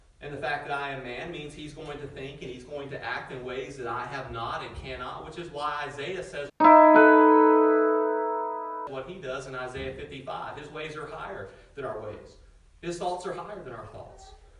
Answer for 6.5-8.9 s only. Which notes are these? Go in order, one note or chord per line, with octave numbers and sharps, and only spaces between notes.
D#4 E4
A4 B4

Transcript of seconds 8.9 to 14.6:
what he does in Isaiah 55. His ways are higher than our ways, His thoughts are higher than our thoughts.